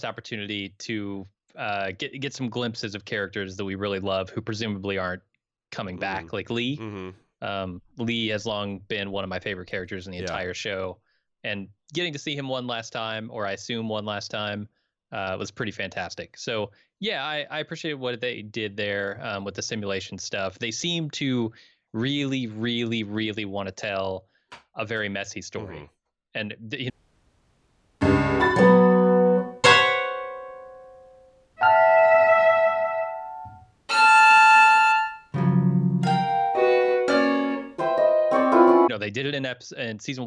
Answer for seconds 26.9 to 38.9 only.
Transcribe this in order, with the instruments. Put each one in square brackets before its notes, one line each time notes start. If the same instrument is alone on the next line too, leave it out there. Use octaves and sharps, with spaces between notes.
[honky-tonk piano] C#2 G2
F#4 B5 A6
[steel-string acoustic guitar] F#3 B3
[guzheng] C5 C#5 F#5 B5
[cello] E5 [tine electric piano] F#5 A5 F6
[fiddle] A5 F6
[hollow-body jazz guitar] C#3 F3 F#3
[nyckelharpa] A#4 [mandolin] F5 G5
[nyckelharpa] F#4 B4 [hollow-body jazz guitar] D#5
[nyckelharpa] A#3 C#5 [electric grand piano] C#4 D5 [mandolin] F6
[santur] B4 C5 E5 G5
D#5
C4 C#5 D5 G5
E4 F4 B4 G#5
C#4 F#5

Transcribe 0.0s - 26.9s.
opportunity to uh, get get some glimpses of characters that we really love, who presumably aren't coming back, Mhm. like Lee. hmm Um, Lee has long been one of my favorite characters in the Yeah. entire show, and getting to see him one last time, or I assume one last time, uh, was pretty fantastic. So yeah, I, I appreciate what they did there um, with the simulation stuff. They seem to really, really, really want to tell a very messy story, Mhm. and you